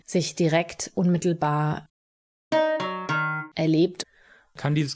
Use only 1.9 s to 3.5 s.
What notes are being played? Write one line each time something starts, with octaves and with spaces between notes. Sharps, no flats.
D#4
F#3
D#3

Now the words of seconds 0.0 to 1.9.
sich direkt unmittelbar